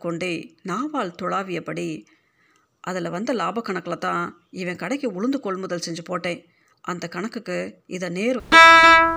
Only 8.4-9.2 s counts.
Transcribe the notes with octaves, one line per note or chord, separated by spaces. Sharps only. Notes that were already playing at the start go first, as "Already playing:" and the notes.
E4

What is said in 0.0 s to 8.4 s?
கொண்டே நாவால் துளாவியபடி அதில் வந்த லாப கணக்கில் தான் இவன் கடைக்கு உளுந்து கொள்முதல் செஞ்சு போட்டேன். அந்த கணக்குக்கு இதை நேர்